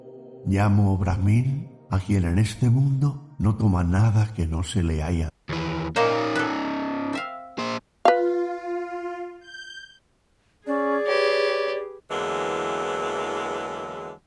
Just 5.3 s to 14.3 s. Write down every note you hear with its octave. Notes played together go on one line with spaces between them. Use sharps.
D#2 E3
A#2 A#3 C#4 D#4 C5
A4 B4
C4 E5 F5
A#2 C5
F4 B4 F5
G6
C#4 G#4 D5
G4 B4 C#5
E2 D3 E3 F#3 G#3 A#3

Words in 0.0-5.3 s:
Llamo Brahmin a quien en este mundo no toma nada que no se le haya